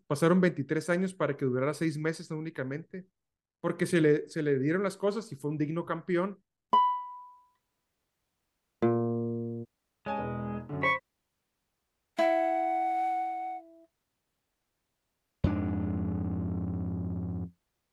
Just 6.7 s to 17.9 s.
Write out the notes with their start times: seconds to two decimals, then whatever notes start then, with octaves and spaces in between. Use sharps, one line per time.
6.73 B5
8.82 A#2
10.06 G#3 C#5 G#5 A5
10.18 E1 B3
10.69 F#2 D3
10.83 C5 B5 C#6
12.19 E4 F#5
15.44 F2 G#2 D4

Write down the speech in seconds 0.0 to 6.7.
¿Pasaron 23 años para que durara seis meses únicamente? Porque se le, se le dieron las cosas y fue un digno campeón,